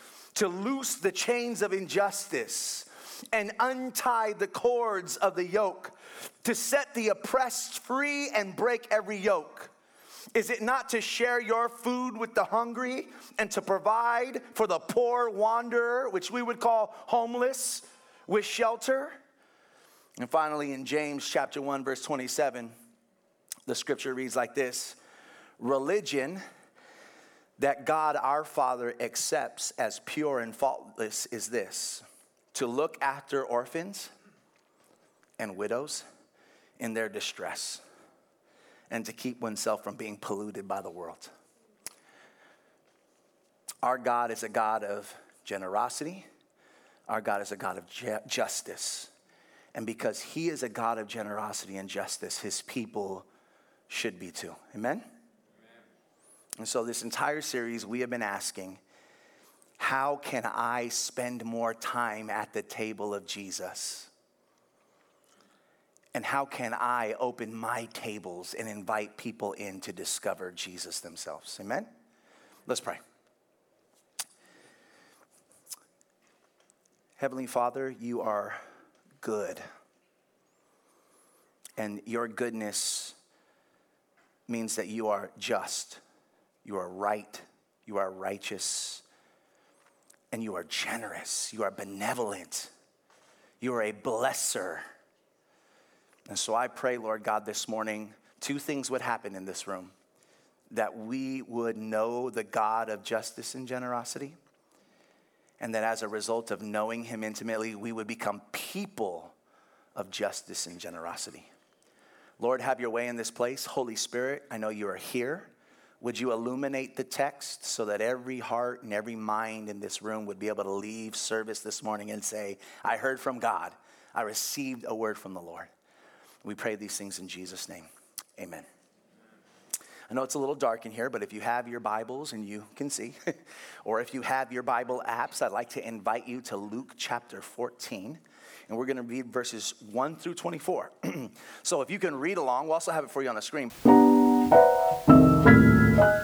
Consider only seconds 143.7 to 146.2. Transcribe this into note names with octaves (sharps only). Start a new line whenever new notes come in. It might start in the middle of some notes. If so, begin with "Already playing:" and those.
B3 D4 G4 F#5 A#5
B4 C5 D5 E5 F#5 A#5
C2 F2 D#3 E5 E6
D#1 C2 A2 F6 G#6 B6
D#5 G#5 F#6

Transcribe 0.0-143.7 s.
To loose the chains of injustice and untie the cords of the yoke, to set the oppressed free and break every yoke. Is it not to share your food with the hungry and to provide for the poor wanderer, which we would call homeless, with shelter? And finally, in James chapter 1, verse 27, the scripture reads like this Religion that God our Father accepts as pure and faultless is this to look after orphans and widows in their distress and to keep oneself from being polluted by the world. Our God is a God of generosity. Our God is a God of ju- justice. And because He is a God of generosity and justice, His people should be too. Amen? Amen? And so, this entire series, we have been asking how can I spend more time at the table of Jesus? And how can I open my tables and invite people in to discover Jesus themselves? Amen? Let's pray. Heavenly Father, you are good. And your goodness means that you are just, you are right, you are righteous, and you are generous, you are benevolent, you are a blesser. And so I pray, Lord God, this morning, two things would happen in this room that we would know the God of justice and generosity, and that as a result of knowing Him intimately, we would become people of justice and generosity. Lord, have your way in this place. Holy Spirit, I know you are here. Would you illuminate the text so that every heart and every mind in this room would be able to leave service this morning and say, I heard from God, I received a word from the Lord. We pray these things in Jesus' name. Amen. I know it's a little dark in here, but if you have your Bibles and you can see, or if you have your Bible apps, I'd like to invite you to Luke chapter 14. And we're going to read verses 1 through 24. so if you can read along, we'll also have it for you on the screen,